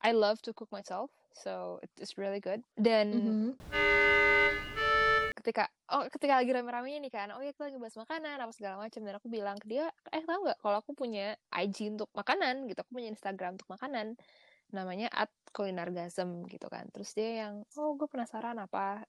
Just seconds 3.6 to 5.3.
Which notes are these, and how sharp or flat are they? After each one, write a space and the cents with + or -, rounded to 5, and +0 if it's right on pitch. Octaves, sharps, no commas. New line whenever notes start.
D#4 -45 G#4 -25 D5 -40
A4 +0 D5 +0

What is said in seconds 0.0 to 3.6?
I love to cook myself. so it's really good dan Mhm.